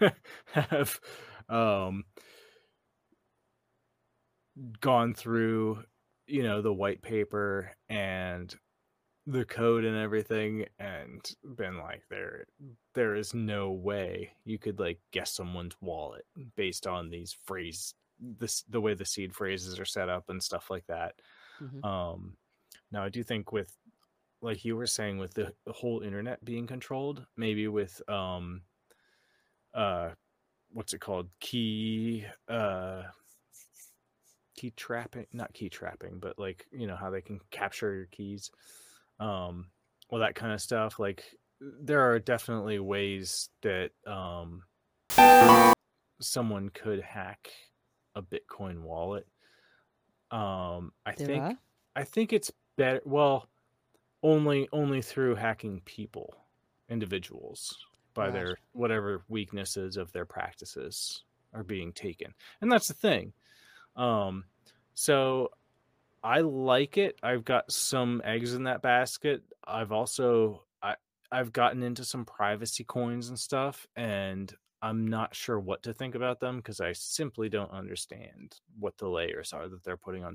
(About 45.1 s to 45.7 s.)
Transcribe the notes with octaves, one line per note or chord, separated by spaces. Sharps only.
B3 G5 A5
A#2
B5 C#6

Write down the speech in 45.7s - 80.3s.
someone could hack a bitcoin wallet um i There think are. i think it's better well only only through hacking people individuals by Right. their whatever weaknesses of their practices are being taken and that's the thing um so i like it. I've got some eggs in that basket. I've also i i've gotten into some privacy coins and stuff and i'm not sure what to think about them because i simply don't understand what the layers are that they're putting on